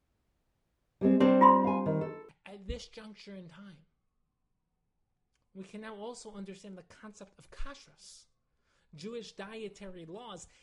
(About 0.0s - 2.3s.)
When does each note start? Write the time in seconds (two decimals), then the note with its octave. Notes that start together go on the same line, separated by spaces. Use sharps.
1.01 G3 G#3 C4
1.20 G3 C4 D4 C5 C#5
1.41 F4 B5 C6
1.64 F5 G#5
1.86 D#3
2.01 A4